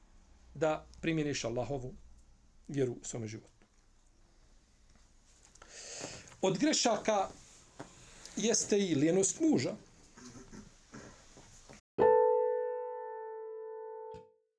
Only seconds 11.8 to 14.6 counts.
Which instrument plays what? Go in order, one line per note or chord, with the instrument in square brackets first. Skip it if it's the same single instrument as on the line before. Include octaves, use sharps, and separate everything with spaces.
[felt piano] A4 B4 A5